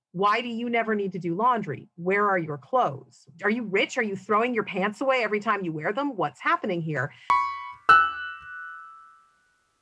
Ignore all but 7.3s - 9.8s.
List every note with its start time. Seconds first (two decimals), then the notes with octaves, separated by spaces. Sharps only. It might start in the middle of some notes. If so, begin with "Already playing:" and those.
Already playing: B5 C#6
7.89 E6 F#6